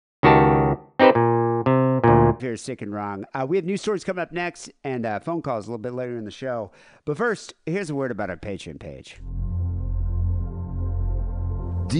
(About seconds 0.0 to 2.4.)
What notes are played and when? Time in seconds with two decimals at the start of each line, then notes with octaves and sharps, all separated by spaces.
0.23 C#2 D#3 F#4 G4 A5
0.99 C4 D#4 G4 B4 C5
1.15 A#2
1.66 C3
2.04 D2 A#2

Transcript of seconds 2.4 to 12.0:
here, Sick and Wrong. Uh, we have news stories coming up next and uh, phone calls a little bit later in the show. But first, here's a word about our Patreon page. Do